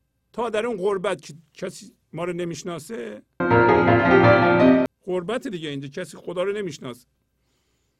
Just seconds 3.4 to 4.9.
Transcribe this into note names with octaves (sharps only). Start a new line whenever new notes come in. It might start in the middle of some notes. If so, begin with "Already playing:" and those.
Already playing: F3 C5
A#2 A#4
F3 G#4
A#2 F4
F4
F3
G4
A#2 D5
F3
C3 D#5